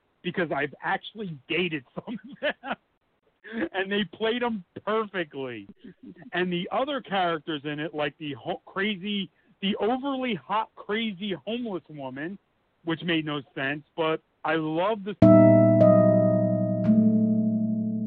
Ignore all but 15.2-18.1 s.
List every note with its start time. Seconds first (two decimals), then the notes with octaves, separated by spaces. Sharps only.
15.22 A#2 G3 B3 D#4 E5
15.81 F#3 D#5
16.84 G#3 A3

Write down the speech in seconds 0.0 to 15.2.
because I've actually dated some of them, and they played them perfectly. And the other characters in it, like the ho- crazy, the overly hot, crazy homeless woman, which made no sense, but I love the